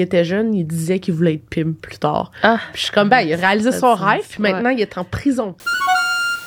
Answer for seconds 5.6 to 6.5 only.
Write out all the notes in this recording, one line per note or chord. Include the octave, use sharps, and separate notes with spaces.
F6
F#6
C#6
F#5
F6